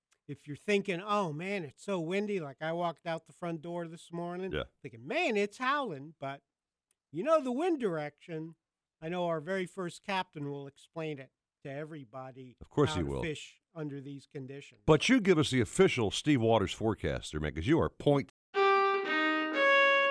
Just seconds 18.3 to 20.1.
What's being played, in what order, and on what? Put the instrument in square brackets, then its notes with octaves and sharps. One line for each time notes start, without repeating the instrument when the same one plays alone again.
[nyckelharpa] G4
D#4
C#5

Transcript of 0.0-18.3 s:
if you're thinking, "Oh man, it's so windy," like I walked out the front door this morning Yeah. thinking, "Man, it's howling," but you know the wind direction. I know our very first captain will explain it to everybody. Of course he will. Fish under these conditions. But you give us the official Steve Waters forecast there, man, because you are point